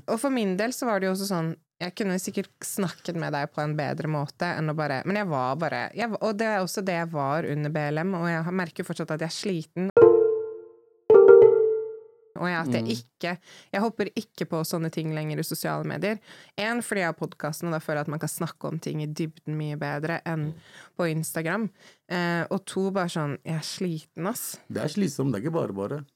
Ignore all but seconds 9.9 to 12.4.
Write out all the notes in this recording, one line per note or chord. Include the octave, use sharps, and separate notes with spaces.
A#4
F4 A4
A4
G4 A#4
G4 A#4
A4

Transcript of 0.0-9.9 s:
Og for min del så var det jo også sånn Jeg kunne sikkert snakket med deg på en bedre måte enn å bare Men jeg var bare jeg, Og det er også det jeg var under BLM, og jeg merker fortsatt at jeg er sliten,